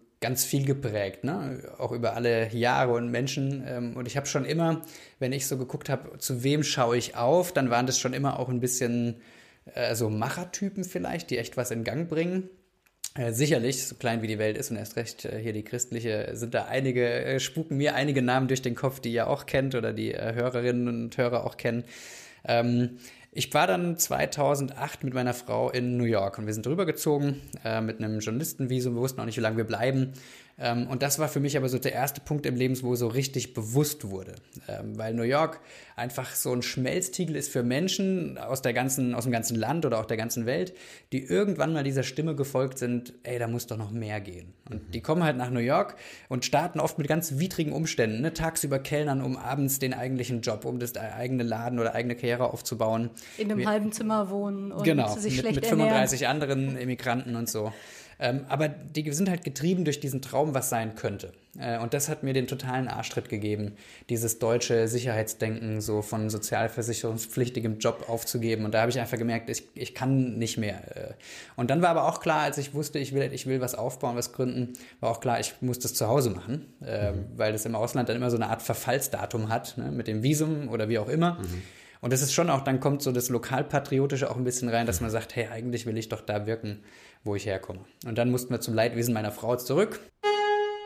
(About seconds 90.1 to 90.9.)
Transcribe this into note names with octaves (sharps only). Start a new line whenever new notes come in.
G#4